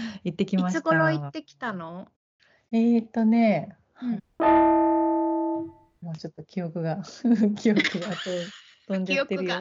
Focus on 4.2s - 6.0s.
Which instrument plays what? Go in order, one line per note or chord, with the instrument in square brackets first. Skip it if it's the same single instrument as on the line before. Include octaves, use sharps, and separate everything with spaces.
[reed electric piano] E4 D#5 A5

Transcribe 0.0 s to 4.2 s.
行ってきました。いつ頃行ってきたの？えーっとね、うん。